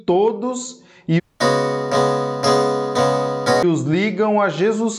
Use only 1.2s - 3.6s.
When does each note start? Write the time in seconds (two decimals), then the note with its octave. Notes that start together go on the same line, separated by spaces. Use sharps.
1.41 C#3 G#3 B3 F#4
1.92 C#3 G#3 B3
2.43 C#3 G#3 B3 G#4
2.96 C#3 G#3 B3
3.46 B2 G#3 C#4 F#4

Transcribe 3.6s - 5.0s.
os ligam a Jesus